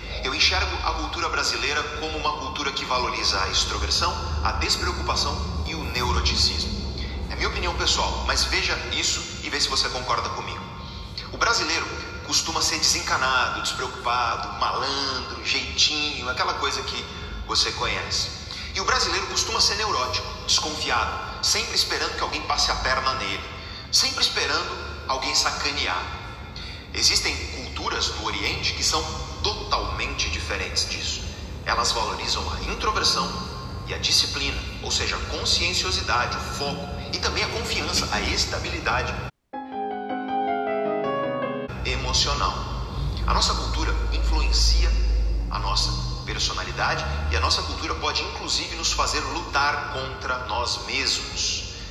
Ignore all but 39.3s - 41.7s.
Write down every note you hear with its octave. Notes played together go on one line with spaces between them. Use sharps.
C4 G#5
G#3 G5
G#3 F#5
C4 F#5
G#3 G5
G#3 F5
G#3 E5
D#3 D#5
C3 C#5
B3 C#5
G#3 C5